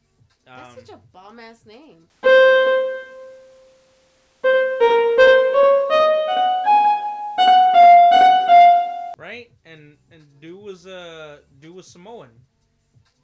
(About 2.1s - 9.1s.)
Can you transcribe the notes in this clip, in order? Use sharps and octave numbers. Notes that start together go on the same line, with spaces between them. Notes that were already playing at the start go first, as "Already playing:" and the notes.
C5
C5
A#4
C5
C#5
D#5
F#5
G#5
F#5
F5
F#5
F5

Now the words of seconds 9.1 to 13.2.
right? And and dude was uh dude was Samoan.